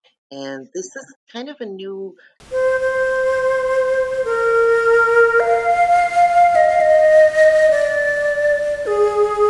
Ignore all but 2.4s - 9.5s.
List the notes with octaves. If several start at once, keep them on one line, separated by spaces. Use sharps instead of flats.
C5
C5
A#4
F5
D#5
F5
D#5
D5
G#4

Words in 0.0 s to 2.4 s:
And this is kind of a new